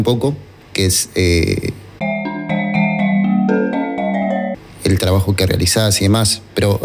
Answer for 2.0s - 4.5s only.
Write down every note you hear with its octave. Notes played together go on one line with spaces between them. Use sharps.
E3 E5 F#5
D4
E3 D#5 F5
E3 E5 F#5
G3 D#5 F5
A#3
C#4 A4 B4
C#4 D#5 F5
G3 D#5 F5
D5 E5
A#3
C#5 D#5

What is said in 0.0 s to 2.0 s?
un poco qué es eh,